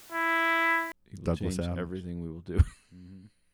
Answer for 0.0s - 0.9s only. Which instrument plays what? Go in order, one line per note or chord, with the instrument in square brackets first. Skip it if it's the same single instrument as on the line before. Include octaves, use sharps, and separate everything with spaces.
[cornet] E4